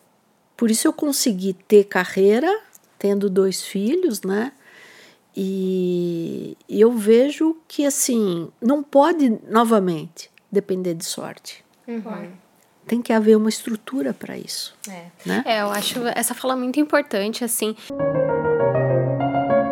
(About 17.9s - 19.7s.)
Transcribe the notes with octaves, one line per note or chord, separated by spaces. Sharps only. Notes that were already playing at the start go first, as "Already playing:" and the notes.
Already playing: C#4
D#3 C#5
D#3 C5
A#3 A#4
A#3 A#4
C3 C#5
C3 D#5
F3 C5
C#4
C#3 F5
C#3 F5
A3 C#5